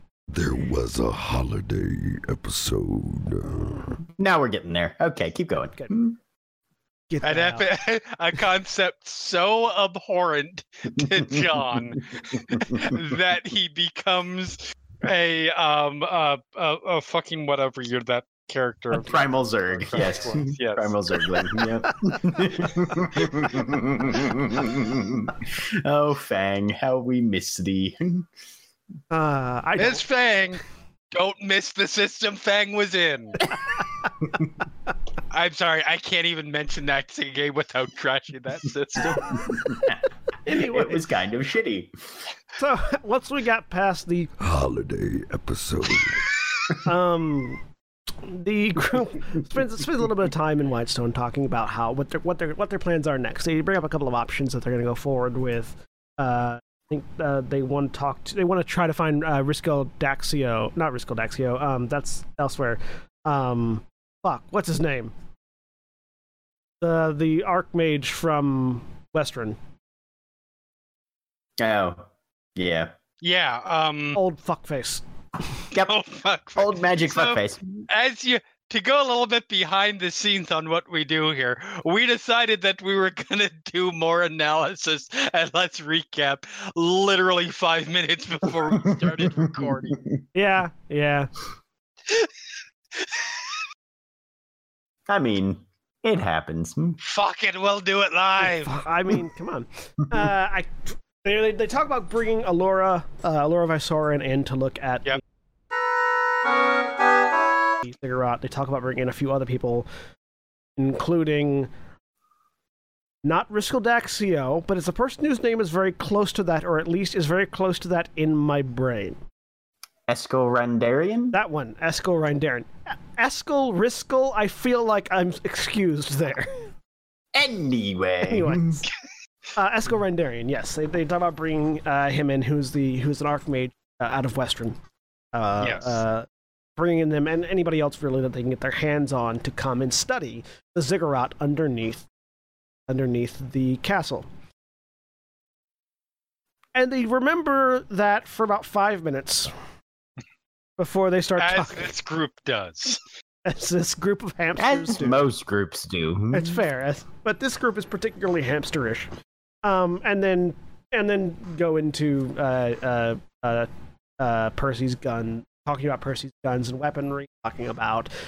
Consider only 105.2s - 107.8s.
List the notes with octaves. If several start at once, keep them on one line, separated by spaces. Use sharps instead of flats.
A4 B4 A#5
B3 C#4 A#4 C#6
B3 D4 G4 G#5
E4 C#5